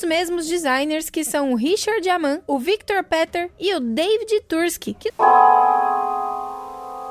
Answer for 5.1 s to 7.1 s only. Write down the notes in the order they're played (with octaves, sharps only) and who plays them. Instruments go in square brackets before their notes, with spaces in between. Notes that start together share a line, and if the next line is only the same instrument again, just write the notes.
[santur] A3 B3 C4 G#4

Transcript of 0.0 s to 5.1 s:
mesmos designers que são o Richard Aman, o Victor Petter e o David Tursky, que